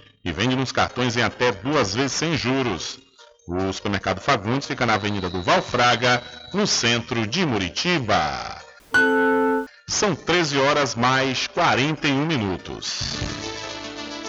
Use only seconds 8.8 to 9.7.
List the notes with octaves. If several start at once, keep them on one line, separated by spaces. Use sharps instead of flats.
C4 A4 F#6